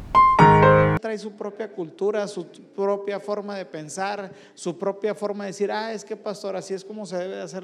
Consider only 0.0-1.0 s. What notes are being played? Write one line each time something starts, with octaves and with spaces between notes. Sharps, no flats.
C6
G#2 D#3 A#5
C5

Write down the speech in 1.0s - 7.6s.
trae su propia cultura, su propia forma de pensar, su propia forma de decir, ah, es que pastor, así es como se debe de hacer